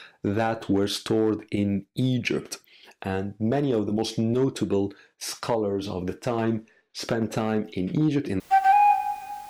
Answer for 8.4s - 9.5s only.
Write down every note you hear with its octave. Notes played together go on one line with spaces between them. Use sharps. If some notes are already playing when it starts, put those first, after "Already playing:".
G5
G5
G#5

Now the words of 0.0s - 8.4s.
that were stored in Egypt. And many of the most notable scholars of the time spent time in Egypt in